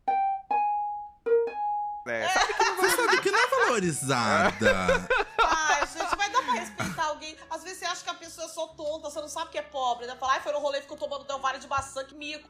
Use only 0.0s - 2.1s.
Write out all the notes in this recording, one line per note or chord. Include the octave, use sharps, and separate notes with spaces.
G5
G#5
A#4
G#5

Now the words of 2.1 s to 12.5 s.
É. Sabe que Você sabe que não é valorizada. acha que a pessoa é pessoa tonta, você não sabe que é pobre. Ainda fala, ai, foi no rolê, ficou tomando Delvara de maçã, que mico.